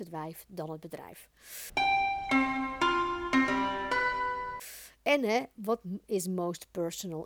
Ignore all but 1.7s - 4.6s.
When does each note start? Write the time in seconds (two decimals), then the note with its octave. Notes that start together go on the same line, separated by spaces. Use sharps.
1.77 G5
2.31 C4
2.81 F4
3.33 C4
3.48 G3
3.91 B4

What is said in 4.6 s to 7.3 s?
En wat is most personal